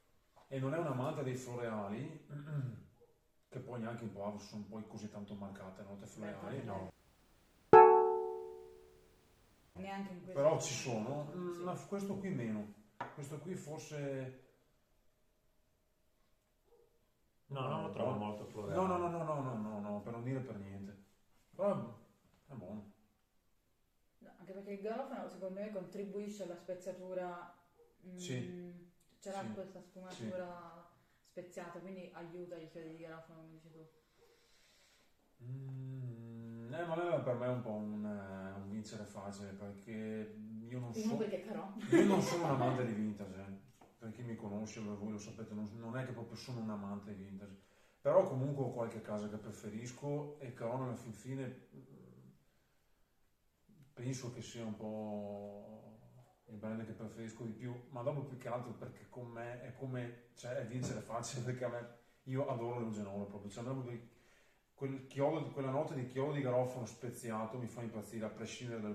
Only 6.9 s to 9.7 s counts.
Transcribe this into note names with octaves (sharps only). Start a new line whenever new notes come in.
F#4 A4 G#5 E6